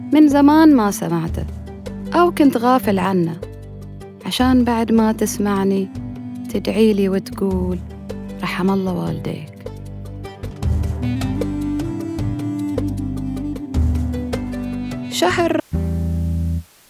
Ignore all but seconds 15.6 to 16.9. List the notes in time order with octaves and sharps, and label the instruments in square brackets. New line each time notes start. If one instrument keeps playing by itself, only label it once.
[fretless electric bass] E2 G3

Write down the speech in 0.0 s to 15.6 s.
من زمان ما سمعته أو كنت غافل عنه. عشان بعد ما تسمعني تدعي لي وتقول رحم الله والديك. شهر